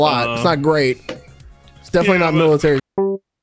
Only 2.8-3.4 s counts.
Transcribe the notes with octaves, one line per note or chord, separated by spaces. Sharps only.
G3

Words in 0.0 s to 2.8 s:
lot. it's not great. It's definitely yeah, not military